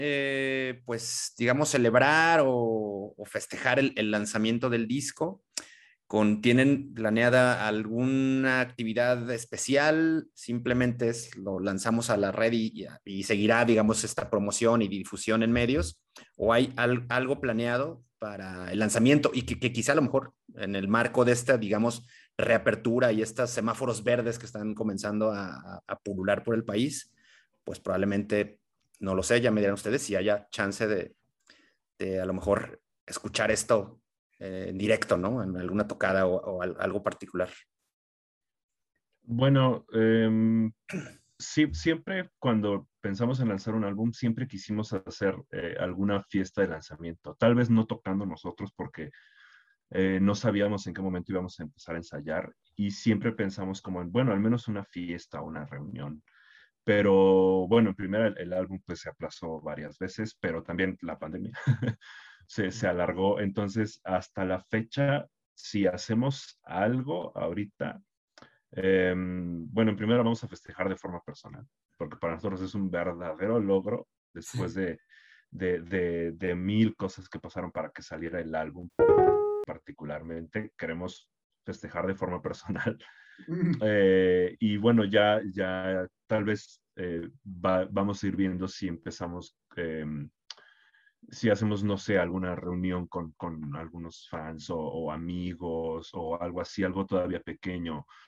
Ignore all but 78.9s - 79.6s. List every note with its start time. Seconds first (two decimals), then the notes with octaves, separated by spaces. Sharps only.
78.99 A#4
79.09 G#4
79.18 F#4
79.26 G#4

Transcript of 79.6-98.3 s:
particularmente. Queremos festejar de forma personal. Eh, y bueno, ya, ya tal vez eh, va- vamos a ir viendo si empezamos, eh, si hacemos, no sé, alguna reunión con, con algunos fans o, o amigos o algo así, algo todavía pequeño.